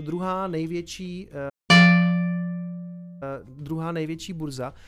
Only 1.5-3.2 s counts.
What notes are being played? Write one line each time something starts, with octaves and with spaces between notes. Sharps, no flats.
F3 D5